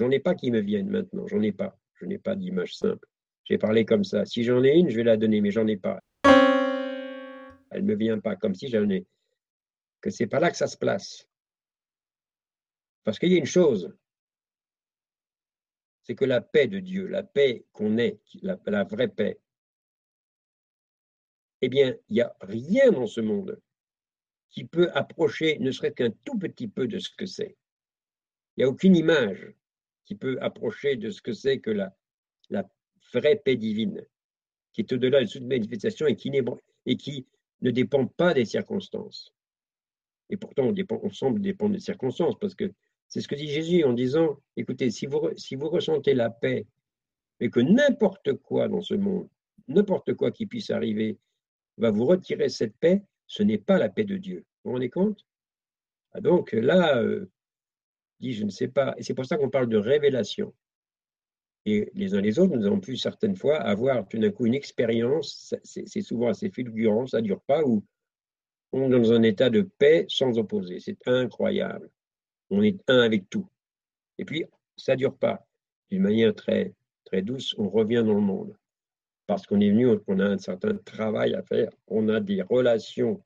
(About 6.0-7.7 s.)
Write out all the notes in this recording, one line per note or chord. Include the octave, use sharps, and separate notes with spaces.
C4 C#4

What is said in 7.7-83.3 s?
Elle me vient pas, comme si j'en ai. Que c'est pas là que ça se place. Parce qu'il y a une chose, c'est que la paix de Dieu, la paix qu'on est, la, la vraie paix, eh bien, il n'y a rien dans ce monde qui peut approcher, ne serait qu'un tout petit peu de ce que c'est. Il n'y a aucune image qui peut approcher de ce que c'est que la, vraie paix divine, qui est au-delà de toute manifestation et qui, et qui ne dépend pas des circonstances. Et pourtant, on, dépend, semble dépendre des circonstances, parce que c'est ce que dit Jésus en disant, écoutez, si vous, ressentez la paix, et que n'importe quoi dans ce monde, n'importe quoi qui puisse arriver, va vous retirer cette paix, ce n'est pas la paix de Dieu. Vous vous rendez compte? Ah, Donc là, euh, dit je ne sais pas, et c'est pour ça qu'on parle de révélation. Et les uns les autres, nous avons pu certaines fois avoir tout d'un coup une expérience, c'est souvent assez fulgurant, ça ne dure pas, où on est dans un état de paix sans opposer. C'est incroyable. On est un avec tout. Et puis, ça ne dure pas. D'une manière très, très douce, on revient dans le monde parce qu'on est venu, on a un certain travail à faire, on a des relations